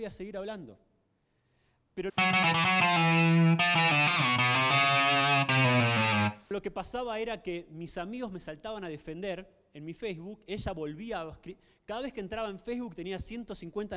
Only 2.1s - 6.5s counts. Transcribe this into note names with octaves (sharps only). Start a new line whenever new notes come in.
F#3
F#3
E3
E3
F#3
F3
E3
F3
E3
D3
F3
B2
B2
C3
C#3
C3
B2
A#2
A2
G#2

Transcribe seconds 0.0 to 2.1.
a seguir hablando. Pero